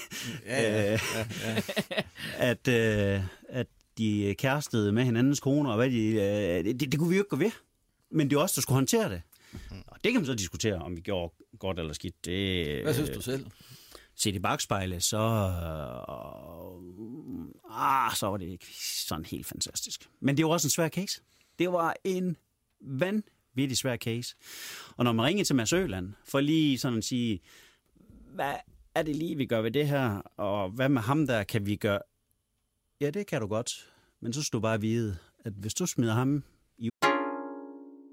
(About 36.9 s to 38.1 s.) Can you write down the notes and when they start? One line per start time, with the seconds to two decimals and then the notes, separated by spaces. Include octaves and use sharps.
37.02 C#4 D4 F4 G#4 A#4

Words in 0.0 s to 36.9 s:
Ja, ja, øh, ja, ja. at, øh, at de kærestede med hinandens koner, og hvad de, øh, det, det kunne vi jo ikke gå ved. Men det var os, der skulle håndtere det. Og det kan man så diskutere, om vi gjorde godt eller skidt. Det, Hvad synes du selv? Set i bagspejlet, så, øh, ah, så var det ikke sådan helt fantastisk. Men det var også en svær case. Det var en vanvittig svær case. Og når man ringer til Mads Øland, for lige sådan at sige, hvad er det lige, vi gør ved det her, og hvad med ham der, kan vi gøre? Ja, det kan du godt, men så skal du bare vide, at hvis du smider ham i